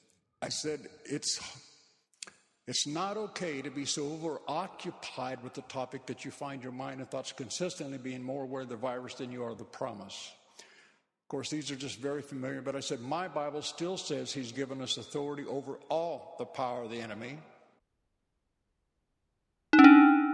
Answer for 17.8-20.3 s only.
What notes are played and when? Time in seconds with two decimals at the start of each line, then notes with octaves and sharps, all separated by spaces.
19.73 D#4
19.79 C#4
19.84 D4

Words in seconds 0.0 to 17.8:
I said, it's it's not okay to be so overoccupied with the topic that you find your mind and thoughts consistently being more aware of the virus than you are of the promise. Of course, these are just very familiar, but I said, my Bible still says He's given us authority over all the power of the enemy.